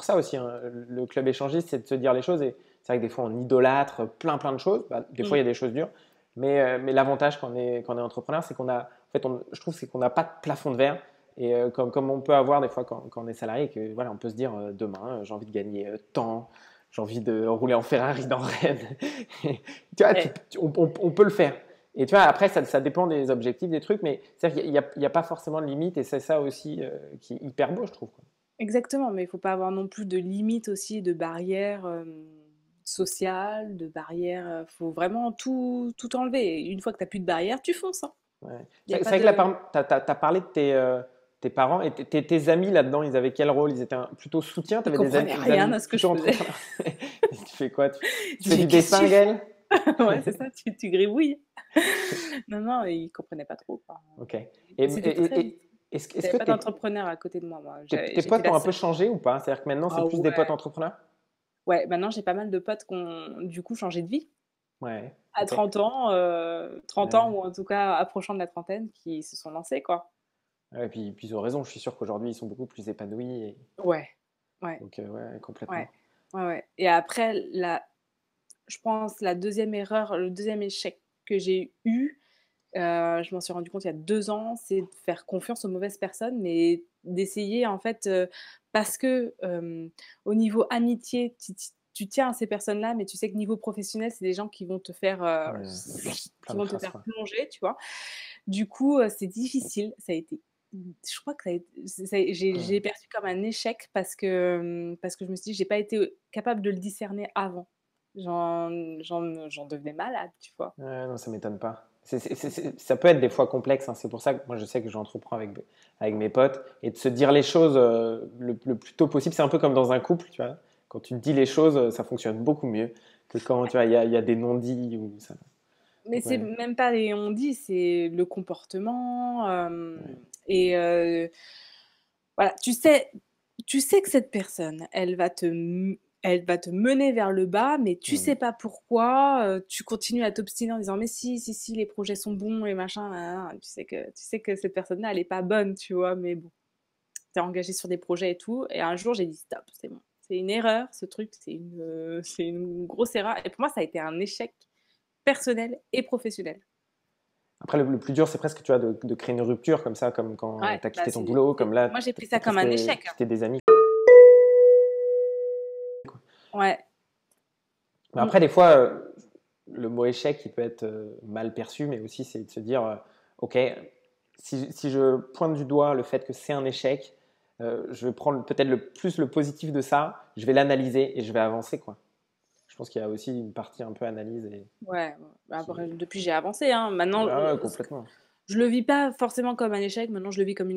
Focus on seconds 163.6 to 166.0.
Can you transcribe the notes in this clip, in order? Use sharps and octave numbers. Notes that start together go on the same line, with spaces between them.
A4
B4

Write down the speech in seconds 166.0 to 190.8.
quoi. Ouais. Mais après, des fois, euh, le mot échec, il peut être euh, mal perçu, mais aussi, c'est de se dire, euh, OK, si, si, je pointe du doigt le fait que c'est un échec, je vais prendre peut-être le plus le positif de ça, je vais l'analyser et je vais avancer, quoi. Je pense qu'il y a aussi une partie un peu analyse. Et... Ouais, bah, depuis j'ai avancé. Hein. Maintenant, ah complètement je le vis pas forcément comme un échec, maintenant je le vis comme une